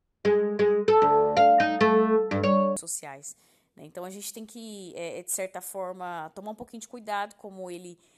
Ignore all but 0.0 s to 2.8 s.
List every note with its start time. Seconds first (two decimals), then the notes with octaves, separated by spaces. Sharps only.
0.25 G#3
0.59 G#3
0.88 A4
1.02 D2
1.37 F5
1.60 D#4
1.81 A3
2.31 G2
2.44 C#5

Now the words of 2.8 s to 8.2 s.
sociais. Né? Então a gente tem que, é, é, de certa forma, tomar um pouquinho de cuidado, como ele